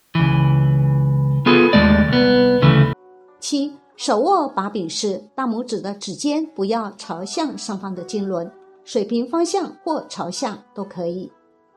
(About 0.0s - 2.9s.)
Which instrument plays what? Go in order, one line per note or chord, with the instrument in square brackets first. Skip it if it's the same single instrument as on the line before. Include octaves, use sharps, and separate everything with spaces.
[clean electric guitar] C#2 E3
B3 F4 G#4 A4
D#2 C3 G#3 A3 D5
C2 B3
D2 C#3 E3 A3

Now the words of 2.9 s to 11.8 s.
七。手握把柄时，大拇指的指尖不要朝向上方的经轮，水平方向或朝下都可以。